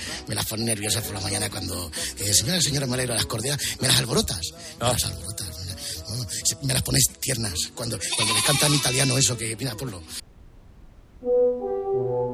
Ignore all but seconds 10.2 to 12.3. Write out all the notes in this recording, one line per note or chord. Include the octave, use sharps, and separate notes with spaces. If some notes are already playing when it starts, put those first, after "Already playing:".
B3
G4
B2